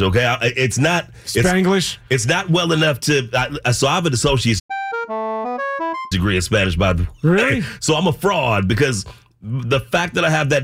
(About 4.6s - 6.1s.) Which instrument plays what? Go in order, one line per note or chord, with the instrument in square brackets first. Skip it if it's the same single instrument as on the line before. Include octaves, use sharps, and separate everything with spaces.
[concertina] G5
A#4
A3
B3
C#5
E4
C6